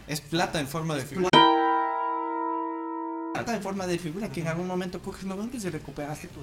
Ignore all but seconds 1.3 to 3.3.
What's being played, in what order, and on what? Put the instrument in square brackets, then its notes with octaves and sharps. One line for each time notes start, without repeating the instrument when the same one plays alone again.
[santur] E4 A#4 [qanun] G5